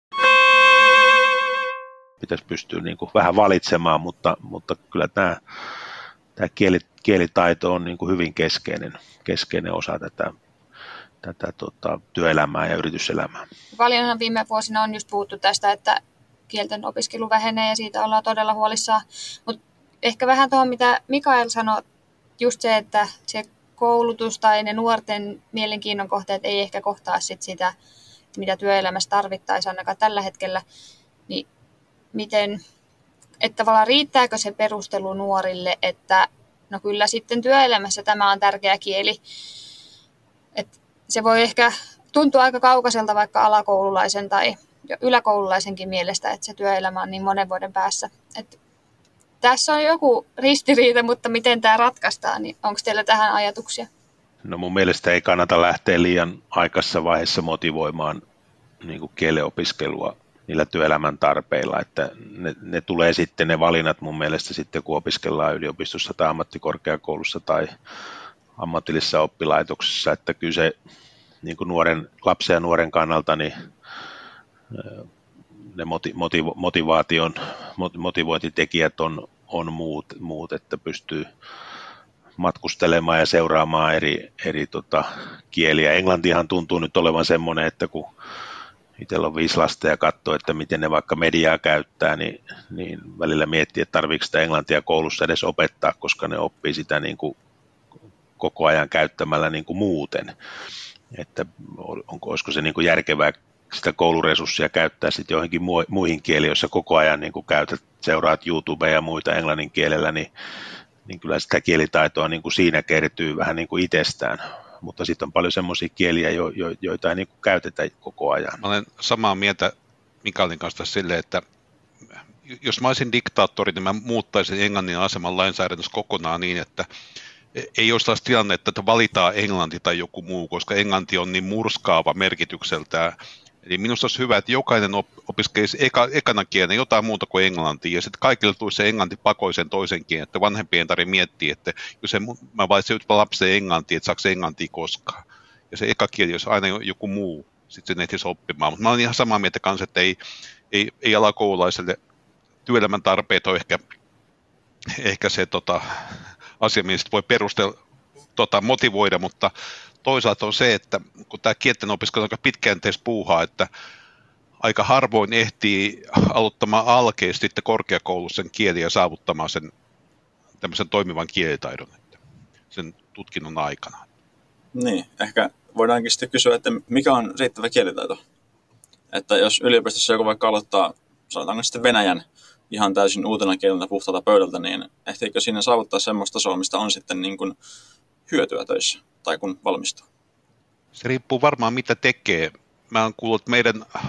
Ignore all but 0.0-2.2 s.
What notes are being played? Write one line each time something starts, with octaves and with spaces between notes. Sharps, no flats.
C5 C#6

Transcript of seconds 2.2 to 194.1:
pitäisi pystyä niin kuin vähän valitsemaan, mutta, mutta kyllä tämä, tämä kieli, kielitaito on niin kuin hyvin keskeinen, keskeinen osa tätä, tätä tota, työelämää ja yrityselämää. Paljonhan viime vuosina on just puhuttu tästä, että kielten opiskelu vähenee ja siitä ollaan todella huolissaan, mutta ehkä vähän tuohon, mitä Mikael sanoi, just se, että se koulutus tai ne nuorten mielenkiinnon kohteet ei ehkä kohtaa sit sitä, mitä työelämässä tarvittaisiin ainakaan tällä hetkellä, niin miten, että tavallaan riittääkö se perustelu nuorille, että no kyllä sitten työelämässä tämä on tärkeä kieli. Se voi ehkä tuntua aika kaukaiselta vaikka alakoululaisen tai yläkoululaisenkin mielestä, että se työelämä on niin monen vuoden päässä. Et tässä on joku ristiriita, mutta miten tämä ratkaistaan, niin onko teillä tähän ajatuksia? No mun mielestä ei kannata lähteä liian aikaisessa vaiheessa motivoimaan niin kuin kielenopiskelua niillä työelämän tarpeilla, että ne, ne tulee sitten ne valinnat mun mielestä sitten, kun opiskellaan yliopistossa tai ammattikorkeakoulussa tai ammatillisessa oppilaitoksessa, että kyllä se niin kuin nuoren, lapsen ja nuoren kannalta niin ne motivaation, motivointitekijät on, on muut, muut, että pystyy matkustelemaan ja seuraamaan eri, eri tota, kieliä. Englantihan tuntuu nyt olevan semmoinen, että kun itsellä on viisi lasta ja katsoo, että miten ne vaikka mediaa käyttää, niin, niin välillä miettii, että tarvitseeko sitä englantia koulussa edes opettaa, koska ne oppii sitä niin kuin koko ajan käyttämällä niin kuin muuten. Että onko, olisiko se niin kuin järkevää sitä kouluresurssia käyttää sitten johonkin muihin kieliin, joissa koko ajan niin kuin käytät, seuraat YouTubea ja muita englannin kielellä, niin, niin kyllä sitä kielitaitoa niin kuin siinä kertyy vähän niin kuin itsestään. Mutta sitten on paljon semmoisia kieliä, jo, jo, joita ei niin kuin käytetä koko ajan. Mä olen samaa mieltä Mikaelin kanssa silleen, että jos mä olisin diktaattori, niin mä muuttaisin englannin aseman lainsäädännössä kokonaan niin, että ei olisi taas tilanne, että valitaan englanti tai joku muu, koska englanti on niin murskaava merkitykseltään, Eli minusta olisi hyvä, että jokainen opiskelisi eka, ekana kielenä jotain muuta kuin englantia, ja sitten kaikille tulisi se englanti pakoisen toisen kielen, että vanhempien tarvitse miettiä, että jos se, mä valitsen nyt lapsen englantia, että saako englantia koskaan. Ja se eka kieli olisi aina joku muu, sitten se ehtisi oppimaan. Mutta mä olen ihan samaa mieltä kanssa, että ei, ei, ei alakoululaiselle työelämän tarpeet ole ehkä, ehkä se tota, asia, voi perustella, tota, motivoida, mutta toisaalta on se, että kun tämä kielten opiskelu on aika pitkäjänteistä puuhaa, että aika harvoin ehtii aloittamaan alkeesti sitten korkeakoulussa sen kieli ja saavuttamaan sen tämmöisen toimivan kielitaidon sen tutkinnon aikana. Niin, ehkä voidaankin sitten kysyä, että mikä on riittävä kielitaito? Että jos yliopistossa joku vaikka aloittaa, sanotaanko sitten Venäjän ihan täysin uutena kielenä puhtaalta pöydältä, niin ehtiikö siinä saavuttaa semmoista tasoa, mistä on sitten niin kuin hyötyä töissä tai kun valmistuu? Se riippuu varmaan mitä tekee. Mä oon kuullut, että meidän